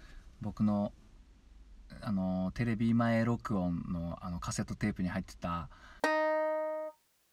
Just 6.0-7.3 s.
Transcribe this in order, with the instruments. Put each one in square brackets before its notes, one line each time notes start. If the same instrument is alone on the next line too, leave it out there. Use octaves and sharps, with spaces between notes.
[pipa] D#4